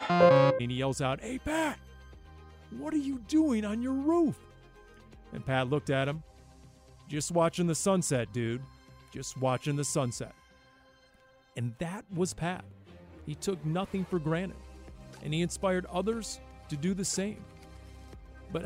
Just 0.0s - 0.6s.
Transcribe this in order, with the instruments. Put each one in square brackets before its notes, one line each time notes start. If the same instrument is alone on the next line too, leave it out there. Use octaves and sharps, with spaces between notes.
[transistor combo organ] F3
[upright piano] C5
[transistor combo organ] C#3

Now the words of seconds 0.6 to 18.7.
and he yells out, Hey, Pat, what are you doing on your roof? And Pat looked at him. Just watching the sunset, dude. Just watching the sunset. And that was Pat. He took nothing for granted, and he inspired others to do the same. But